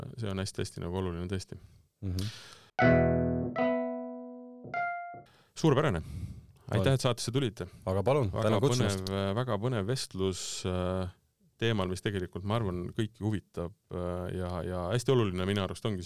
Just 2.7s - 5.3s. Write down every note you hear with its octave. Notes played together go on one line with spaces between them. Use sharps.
E2 B2 E5 F#5
B3 E5
F5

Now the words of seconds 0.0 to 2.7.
see on hästi-hästi nagu oluline tõesti. Mhm.